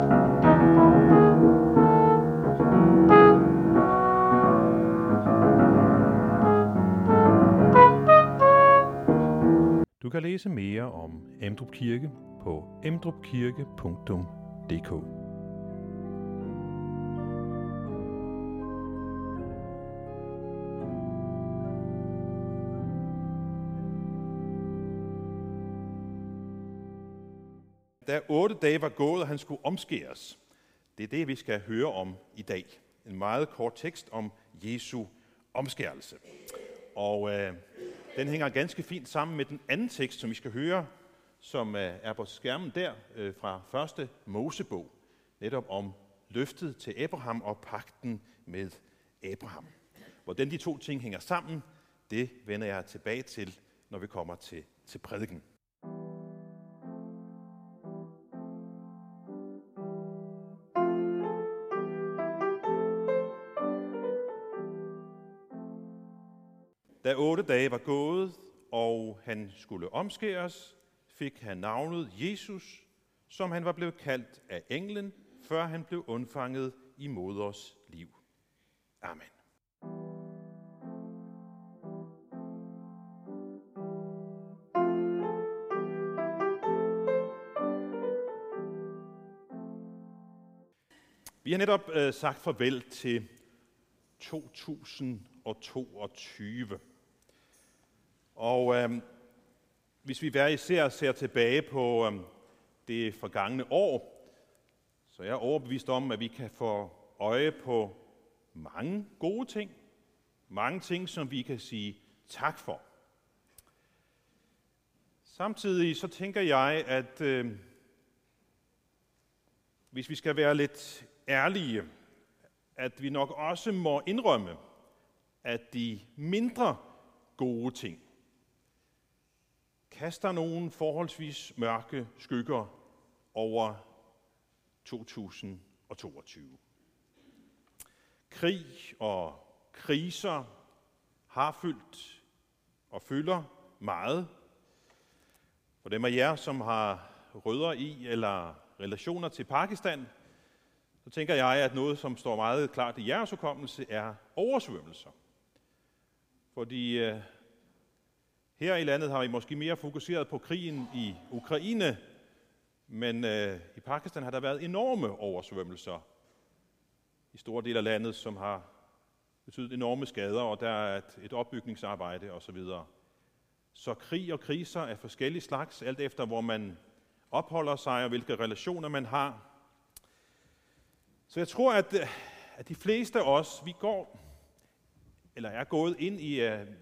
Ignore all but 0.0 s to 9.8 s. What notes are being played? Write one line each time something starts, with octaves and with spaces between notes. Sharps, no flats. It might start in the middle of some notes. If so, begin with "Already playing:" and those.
Already playing: C#2 C#3
B1 B2
B1 B2
E2 E3 D#4
E2 E3
D#2 D#3 E4
C#2 C#3
D#2 D#3 G#4
E3
D#2 D#3
D#2 D#3 A4
C#2 C#3
D#2 D#3
F#3
E2 E3
E2 E3
C#2 C#3 G#4
A2
B1 B2 F#4
B2
A1 A2
G#2
A1 A2
C#2 C#3
B1 B2
G#2
A1 A2
G#2 G#4
F#2
G#2 A4
A1 A2
B1 B2
C#2 C#3
B4
D#5
C#5
D#2 D#3
E2 E3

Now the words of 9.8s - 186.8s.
Du kan læse mere om Emdrup Kirke på emdrupkirke.dk. Da otte dage var gået, og han skulle omskæres. Det er det, vi skal høre om i dag. En meget kort tekst om Jesu omskærelse. Og øh, den hænger ganske fint sammen med den anden tekst, som vi skal høre, som øh, er på skærmen der øh, fra første Mosebog. Netop om løftet til Abraham og pakten med Abraham. Hvordan de to ting hænger sammen, det vender jeg tilbage til, når vi kommer til, til prædiken. Otte dage var gået, og han skulle omskæres, fik han navnet Jesus, som han var blevet kaldt af englen, før han blev undfanget i moders liv. Amen. Vi har netop øh, sagt farvel til 2022. Og øh, hvis vi hver især ser tilbage på øh, det forgangne år, så jeg er overbevist om, at vi kan få øje på mange gode ting. Mange ting, som vi kan sige tak for. Samtidig så tænker jeg, at øh, hvis vi skal være lidt ærlige, at vi nok også må indrømme, at de mindre gode ting kaster nogle forholdsvis mørke skygger over 2022. Krig og kriser har fyldt og fylder meget. For dem af jer, som har rødder i eller relationer til Pakistan, så tænker jeg, at noget, som står meget klart i jeres hukommelse, er oversvømmelser. Fordi øh, her i landet har vi måske mere fokuseret på krigen i Ukraine, men øh, i Pakistan har der været enorme oversvømmelser i store dele af landet, som har betydet enorme skader, og der er et, et opbygningsarbejde osv. Så krig og kriser er forskellige slags, alt efter hvor man opholder sig og hvilke relationer man har. Så jeg tror, at, øh, at de fleste af os, vi går eller er gået ind i øh,